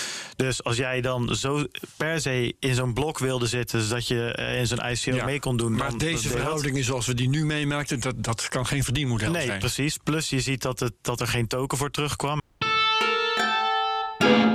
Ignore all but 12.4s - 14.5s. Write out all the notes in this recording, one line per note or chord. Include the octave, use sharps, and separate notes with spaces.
A4
A#4
G5 A5
A#2 C#3 A3 C4 G#4 B4 F5